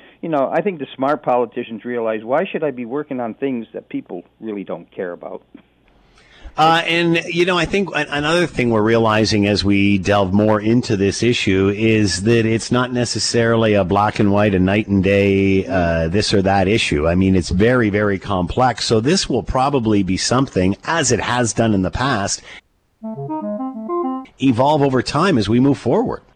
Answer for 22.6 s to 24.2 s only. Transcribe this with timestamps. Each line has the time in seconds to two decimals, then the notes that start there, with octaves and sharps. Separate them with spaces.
23.03 A3
23.16 C#3
23.29 D#4
23.42 G#3
23.58 C4
23.75 A3
23.89 F4
24.03 C4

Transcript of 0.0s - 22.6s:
you know, I think the smart politicians realize why should I be working on things that people really don't care about. Uh, and, you know, I think another thing we're realizing as we delve more into this issue is that it's not necessarily a black and white, a night and day, uh, this or that issue. I mean, it's very, very complex. So this will probably be something, as it has done in the past,